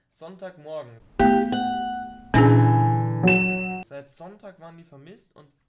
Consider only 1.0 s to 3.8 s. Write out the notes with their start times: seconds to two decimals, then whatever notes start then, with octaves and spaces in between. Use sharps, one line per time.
1.19 A3 B3 E4 G4
1.52 F#5
2.34 A#2 D3 E3 C#4 D4 G#4
3.23 F#3 E7